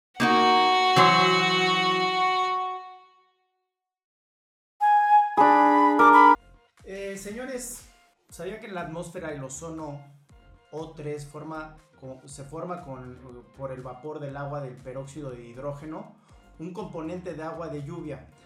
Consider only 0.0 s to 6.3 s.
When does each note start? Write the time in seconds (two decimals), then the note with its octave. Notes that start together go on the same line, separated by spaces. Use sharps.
0.20 A#3 D#4 F#4 A#4 F#5
0.96 E3 F#3 C5
4.81 G#5
5.37 D4 G#4 B5
5.99 A#4 D6
6.13 B5